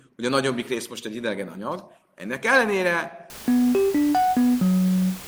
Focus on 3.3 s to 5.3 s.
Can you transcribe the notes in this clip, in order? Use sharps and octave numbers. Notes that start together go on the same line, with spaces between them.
B3
G4
D4
F#5
B3
F#3